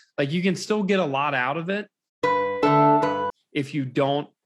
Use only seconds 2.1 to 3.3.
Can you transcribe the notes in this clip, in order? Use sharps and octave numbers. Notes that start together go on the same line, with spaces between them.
G2 B4
D3 A3 D4 A4
G2 B4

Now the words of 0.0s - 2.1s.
Like you can still get a lot out of it